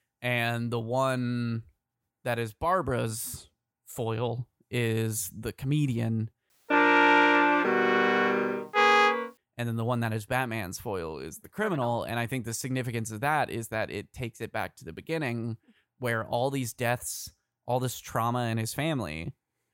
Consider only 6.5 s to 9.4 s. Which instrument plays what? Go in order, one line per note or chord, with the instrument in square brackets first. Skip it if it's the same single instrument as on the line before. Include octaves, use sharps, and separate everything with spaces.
[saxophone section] F3 D4 [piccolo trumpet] A#4
[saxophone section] B2 D#3 G3 [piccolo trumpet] F#4
[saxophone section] A#3 C#4 B4 [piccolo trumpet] G#4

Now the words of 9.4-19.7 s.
And then the one that is Batman's foil is the criminal. And I think the significance of that is that it takes it back to the beginning where all these deaths, all this trauma in his family